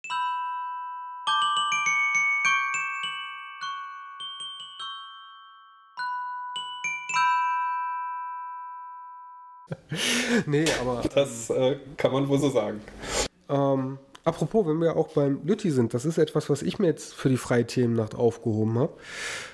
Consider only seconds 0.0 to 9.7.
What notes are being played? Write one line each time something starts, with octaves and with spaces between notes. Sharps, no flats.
E7
B5 E6 G6 F#7
A5 D6 G6 G7
F#7
F#7
D7
C#7
C#7
C#6 G6 D7
E7
F#7
C#6 F#6
G7
G7
F#7
C#6 E6 G6 G7
B5 F#6
F#7
D7
E7
B5 E6 G6 D7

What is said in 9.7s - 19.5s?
nee, aber. Das äh, kann man wohl so sagen. Ähm, apropos, wenn wir auch beim Lütti sind, das ist etwas, was ich mir jetzt für die freie Themennacht aufgehoben habe.